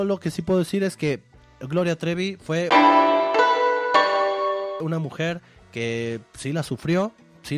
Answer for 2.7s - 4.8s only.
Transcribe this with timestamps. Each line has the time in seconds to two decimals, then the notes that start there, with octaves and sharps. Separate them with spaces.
2.71 F3 G3 D4 E4
3.34 A4 B4
3.94 G3 C#6